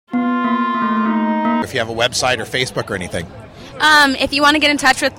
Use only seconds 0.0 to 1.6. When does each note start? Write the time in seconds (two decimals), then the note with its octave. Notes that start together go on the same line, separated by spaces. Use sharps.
0.13 B3 F4
0.44 A#3
0.74 A#3
0.82 A3
0.97 A3
1.05 A#3 D#4
1.45 A#3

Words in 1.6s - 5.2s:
if you have a website or Facebook or anything. Um, if you want to get in touch with